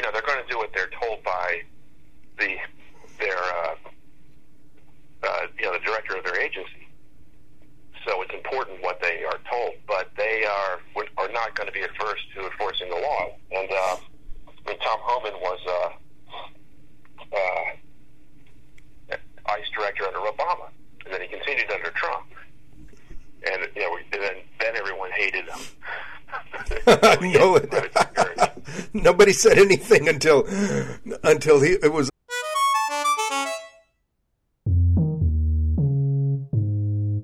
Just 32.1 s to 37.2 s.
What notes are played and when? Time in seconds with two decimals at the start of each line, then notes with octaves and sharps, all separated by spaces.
32.31 B4
32.43 D#5
32.55 C#6
32.74 A5
32.90 D4
33.04 D6
33.18 A4
33.31 C#4
33.45 E5
34.66 F2
34.97 D#3
35.21 D#2
35.78 C#3
36.53 G#2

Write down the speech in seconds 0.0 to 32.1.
know, they're going to do what they're told by the their uh, uh, you know the director of their agency. So it's important what they are told, but they are are not going to be adverse to enforcing the law. And uh, I mean, Tom Homan was uh, uh, ICE director under Obama, and then he continued under Trump. And you know, and then then everyone hated him. no, nobody said anything until until he it was